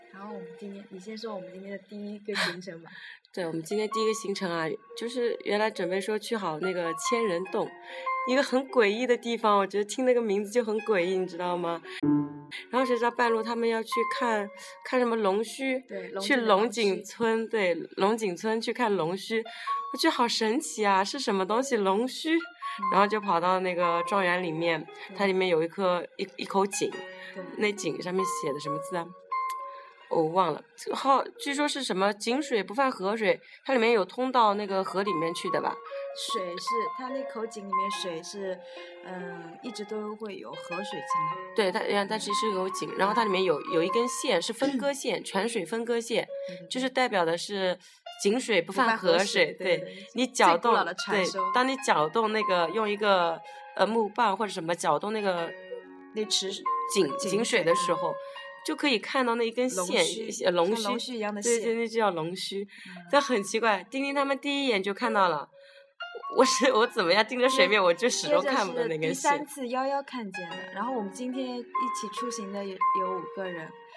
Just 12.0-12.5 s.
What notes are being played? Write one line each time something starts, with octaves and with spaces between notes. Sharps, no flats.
D3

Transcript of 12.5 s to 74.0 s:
然后谁知道半路他们要去看看什么龙须，对，龙去龙龙井村，对，龙井村去看龙须，我觉得好神奇啊，是什么东西？龙须，然后就跑到那个庄园里面，它里面有一颗一一口井，那井上面写的什么字啊？我忘了，好，据说是什么井水不犯河水，它里面有通到那个河里面去的吧？水是它那口井里面水是，嗯，一直都会有河水进来。对，它它它其实是有井，然后它里面有有一根线是分割线，泉水分割线，就是代表的是井水不犯河河水对你搅动对，当你搅动那个用一个呃木棒或者什么搅动那个那池井井井水的时候，就可以看到那一根线龙须龙须一样的对对，线那就叫龙须。嗯但很奇怪，丁丁他们第一眼就看到了，我是我怎么样盯着水面，我就始终看不到那根线第三。次幺幺看见的，然后我们今天一起出行的有有五个人，